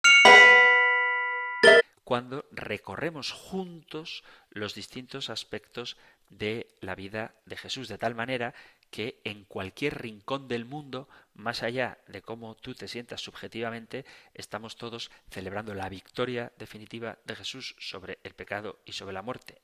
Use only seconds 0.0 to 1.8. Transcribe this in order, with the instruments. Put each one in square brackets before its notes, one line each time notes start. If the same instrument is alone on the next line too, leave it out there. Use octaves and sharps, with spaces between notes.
[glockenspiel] F6 C#7 F7
[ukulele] B4 F#5 [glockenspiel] B5 B6 F#7
[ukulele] A#4 E5 [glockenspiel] A6 G7